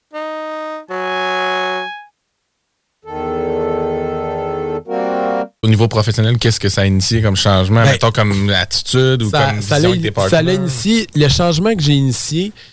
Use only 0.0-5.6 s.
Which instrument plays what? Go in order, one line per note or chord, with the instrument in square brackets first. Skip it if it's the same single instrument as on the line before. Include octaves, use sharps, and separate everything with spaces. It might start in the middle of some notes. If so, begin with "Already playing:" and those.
[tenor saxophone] D#4
[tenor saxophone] F#3 [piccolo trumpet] G#5
[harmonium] E2 D#3 A4
G3 A#3 C4 F#4 A#4